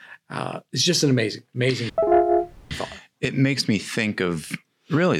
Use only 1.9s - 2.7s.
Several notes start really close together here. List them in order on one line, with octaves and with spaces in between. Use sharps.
E5 G#4 F4 F5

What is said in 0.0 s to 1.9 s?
Uh, it's just an amazing, amazing